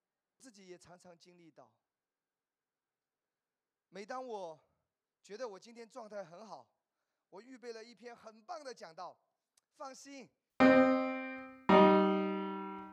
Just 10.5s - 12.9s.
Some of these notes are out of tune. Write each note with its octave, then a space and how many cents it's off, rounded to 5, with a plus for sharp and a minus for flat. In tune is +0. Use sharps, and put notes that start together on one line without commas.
C4 +0 D#5 -20
G3 -20 D#4 -5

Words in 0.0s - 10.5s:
自己也常常经历到，每当我觉得我今天状态很好，我预备了一篇很棒的讲道，放心，